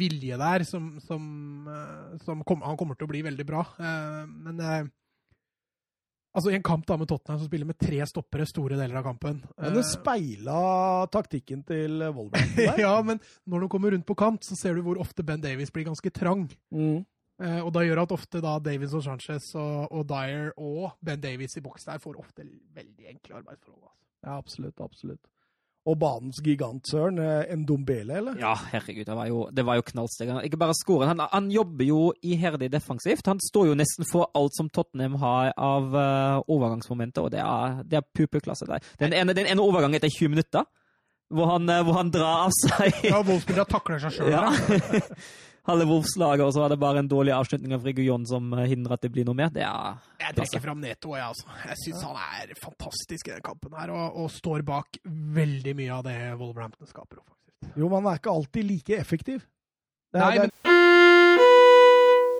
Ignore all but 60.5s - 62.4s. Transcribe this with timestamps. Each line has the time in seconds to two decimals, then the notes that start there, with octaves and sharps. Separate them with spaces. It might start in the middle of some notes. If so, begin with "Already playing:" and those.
60.65 F4
61.38 B4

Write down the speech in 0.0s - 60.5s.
vilje der som, som, eh, som kom, han kommer til å bli veldig bra. Eh, men eh, Altså I en kamp da med Tottenham som spiller med tre stoppere store deler av kampen. Men det speila taktikken til Wolverhampton ja, men når de kommer rundt på kant, så ser du hvor ofte Ben Davies blir ganske trang. Mm. Og da gjør at ofte da Davies og Sanchez og, og Dyer og Ben Davies i boks der får ofte veldig enkle arbeidsforhold. Altså. Ja, absolutt. Absolutt. Og banens gigantsøren, Ndombele, eller? Ja, herregud, det var jo, det var jo knallsteg. Ikke bare scoren, han, han, jobber jo iherdig defensivt. Han står jo nesten for alt som Tottenham har av uh, overgangsmomenter, og det er, det er pupeklasse der. Den ene, den ene overgangen etter 20 minutter, hvor han, hvor han drar av seg Ja, Wolfsburg takler seg sjøl. Ja. halve Wolfslaget, og så var det bare en dårlig avslutning av Rigujon som eh, hindrer at det blir noe mer. Det er Jeg trekker fram Neto, jeg, altså. Jeg syns han er fantastisk i den kampen her, og, og, står bak veldig mye av det Wolverhampton skaper. Faktisk. Jo, men han er ikke alltid like effektiv. Det er, Nei, det er, men